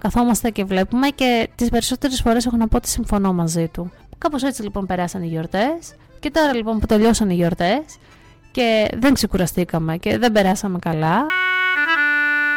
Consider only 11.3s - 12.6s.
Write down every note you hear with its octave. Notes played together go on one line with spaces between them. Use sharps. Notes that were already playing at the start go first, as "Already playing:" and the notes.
Already playing: F#4
D4
E4
D4